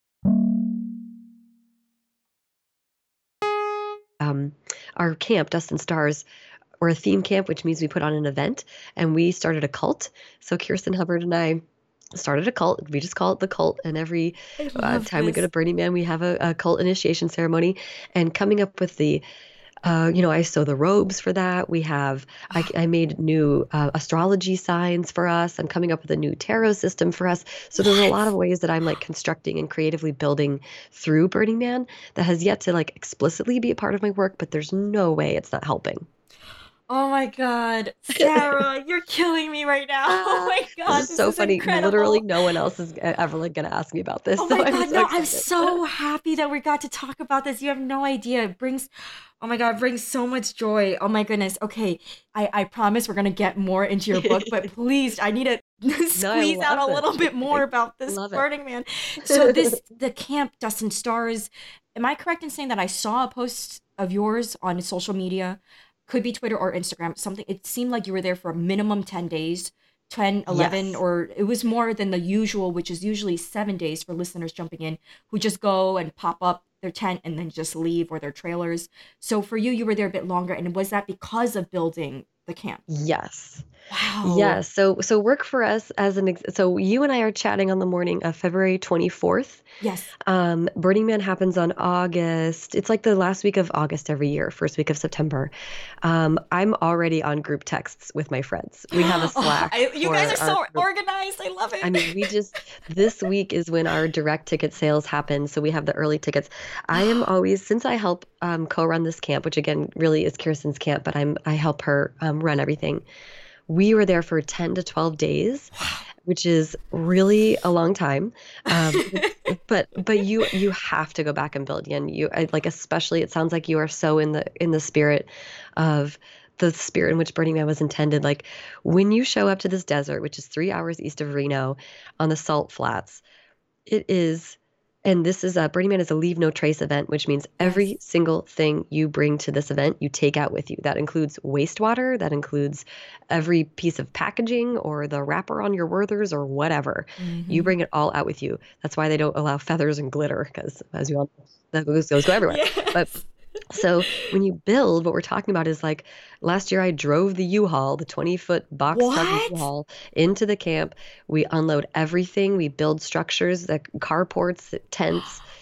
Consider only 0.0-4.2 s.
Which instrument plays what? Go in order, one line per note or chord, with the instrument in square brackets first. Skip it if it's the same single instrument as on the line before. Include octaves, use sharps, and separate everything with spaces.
[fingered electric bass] G3 A#3
[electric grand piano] G#4